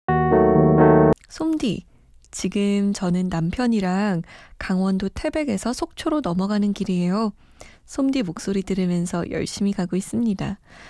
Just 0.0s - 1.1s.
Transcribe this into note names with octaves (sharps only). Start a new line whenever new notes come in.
D#2 F#4
D#3 F#3 A3
D#2
D#3 F#3 A3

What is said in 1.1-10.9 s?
솜디, 지금 저는 남편이랑 강원도 태백에서 속초로 넘어가는 길이에요. 솜디 목소리 들으면서 열심히 가고 있습니다.